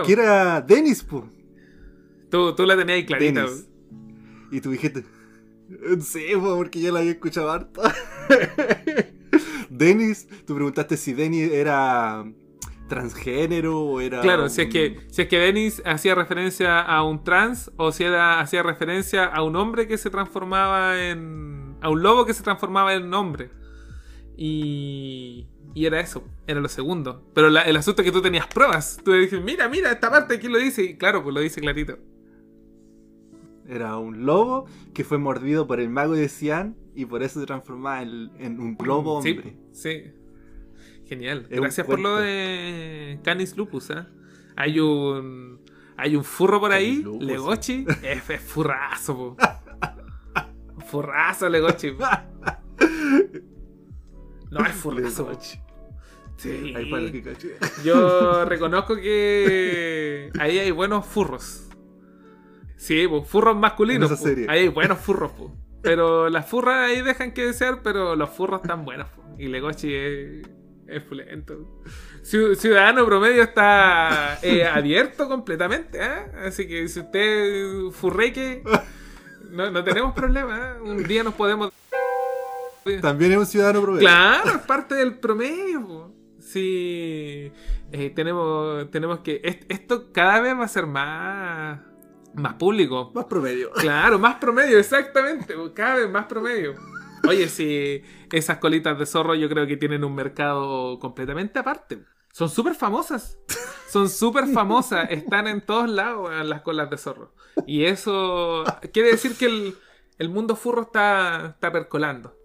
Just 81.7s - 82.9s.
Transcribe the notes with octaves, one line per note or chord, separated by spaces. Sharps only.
B4 C5 G5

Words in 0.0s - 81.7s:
¿qué era Dennis, po? Tú, tú la tenías ahí clarita. Dennis. Y tú dijiste, sí, po, porque yo la había escuchado harto. Dennis, tú preguntaste si Dennis era transgénero o era. Claro, si es que, si es que Dennis hacía referencia a un trans o si era, hacía referencia a un hombre que se transformaba en. a un lobo que se transformaba en hombre. Y. Y era eso, era lo segundo. Pero la- el asunto es que tú tenías pruebas. Tú dijiste, mira, mira, esta parte aquí lo dice. Y claro, pues lo dice clarito. Era un lobo que fue mordido por el mago de Cian y por eso se transformaba en, en un lobo Sí, hombre. Sí. Genial. Es Gracias por lo de Canis Lupus, ¿eh? Hay un. Hay un furro por ahí, lupus. Legochi. Es, es furrazo, po. Furrazo, Legochi. No, es furrazo. po. Legochi. Sí. Ahí para que. Yo reconozco que ahí hay buenos furros. Sí, pues, furros masculinos. En esa po. serie. Ahí hay buenos furros, po. Pero las furras ahí dejan que desear, pero los furros están buenos. po. Y Legochi es, es fulento. Ciu- Ciudadano promedio está eh, abierto completamente, ¿eh? Así que si usted furreque, no, no tenemos problema. ¿eh? Un día nos podemos...